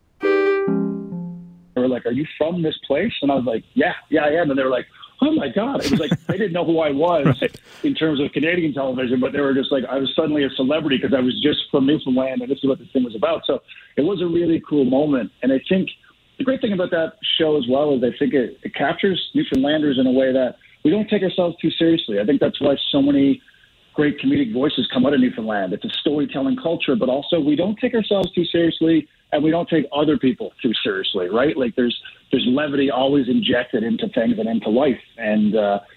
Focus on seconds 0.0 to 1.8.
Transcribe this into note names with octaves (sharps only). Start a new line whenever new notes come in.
D#4 G4 G#4 B4 D5
F3 G#3 C#4
F3